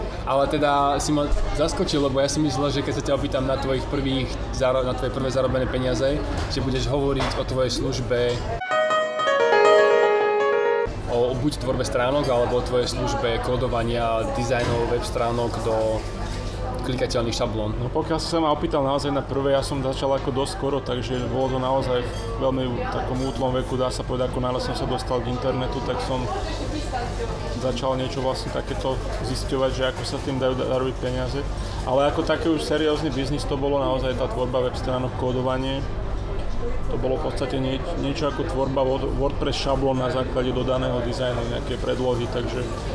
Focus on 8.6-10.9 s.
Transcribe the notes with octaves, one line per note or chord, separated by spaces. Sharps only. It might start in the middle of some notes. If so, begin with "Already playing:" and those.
Already playing: F#5
D#5
D#5
D#5
C#5
A#4
G#4
D#5
C#5
A#4
G#4
G#4
C#5
A#4
A#4